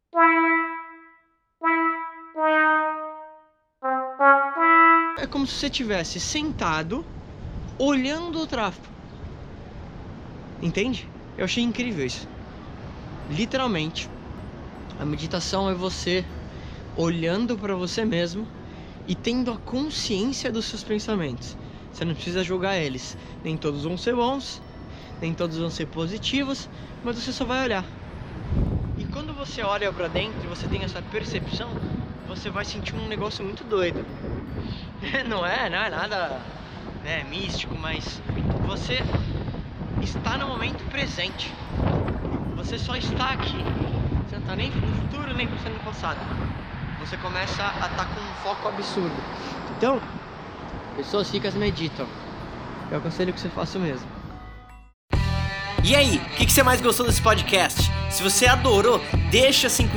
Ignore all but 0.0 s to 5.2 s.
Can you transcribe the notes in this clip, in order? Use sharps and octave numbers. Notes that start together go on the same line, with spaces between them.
E4
E4
D#4
C4
C#4
E4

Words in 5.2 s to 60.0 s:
é como se você tivesse sentado olhando o tráfego. Entende? Eu achei incrível isso. Literalmente, a meditação é você olhando para você mesmo e tendo a consciência dos seus pensamentos. Você não precisa julgar eles. Nem todos vão ser bons, nem todos vão ser positivos, mas você só vai olhar. E quando você olha para dentro você tem essa percepção, você vai sentir um negócio muito doido. Não é, não é nada né, místico, mas você está no momento presente. Você só está aqui. Você não está nem no futuro, nem pensando no passado. Você começa a estar tá com um foco absurdo. Então, pessoas ricas meditam. Eu aconselho que você faça o mesmo. E aí, o que, que, você mais gostou desse podcast? Se você adorou, deixa 5